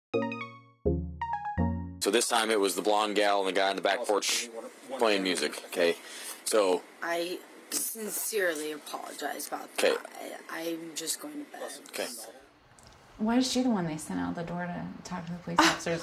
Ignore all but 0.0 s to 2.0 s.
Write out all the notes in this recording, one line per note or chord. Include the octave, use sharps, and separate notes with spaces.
A#2 A#3 C#4 D#6
A#5
D#6
C#6
D#2 C#3 F3
A#5
G#5
G#5
F2 F3 A#3 C#4 A#5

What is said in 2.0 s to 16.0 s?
So this time it was the blonde gal and the guy on the back porch playing music. Okay? So, I sincerely apologize about Okay. that. I, I'm just going to bed. okay. Why is she the one they sent out the door to talk to the police officers?